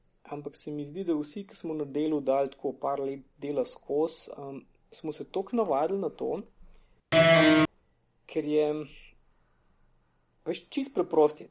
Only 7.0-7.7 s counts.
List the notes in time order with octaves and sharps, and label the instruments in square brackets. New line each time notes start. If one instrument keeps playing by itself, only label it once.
[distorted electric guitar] E3 [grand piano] E4 E5
[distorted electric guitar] D#3 [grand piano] D#4 D#5